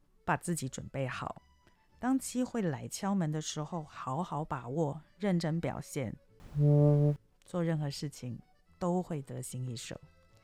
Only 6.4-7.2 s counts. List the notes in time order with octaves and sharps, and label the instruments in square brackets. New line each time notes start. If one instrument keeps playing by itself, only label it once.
[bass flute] D3